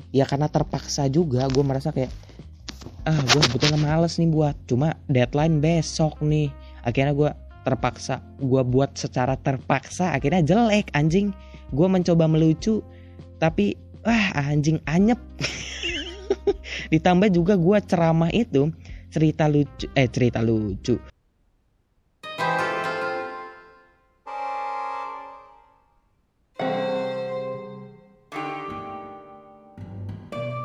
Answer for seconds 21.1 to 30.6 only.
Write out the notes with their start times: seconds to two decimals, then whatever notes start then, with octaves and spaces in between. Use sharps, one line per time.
22.23 D#5
22.38 E3 G#3 G4 C5
22.58 F4 G4 A4
22.84 C4 F4
23.01 F4
24.26 C#4 G#4 A#4 C5 D5 A5
26.59 C3 E3 G3 C4 G#4 C5 F#5
28.32 D3 D#3 G4
28.68 A3 D#4
29.77 G1 F#3
30.09 D#3
30.32 B2 D5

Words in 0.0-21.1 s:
ya karena terpaksa juga gue merasa kayak ah gue sebetulnya males nih buat cuma deadline besok nih. Akhirnya gue terpaksa gue buat secara terpaksa akhirnya jelek anjing. Gue mencoba melucu tapi wah anjing anyep. Ditambah juga gue ceramah itu cerita lucu eh cerita lucu.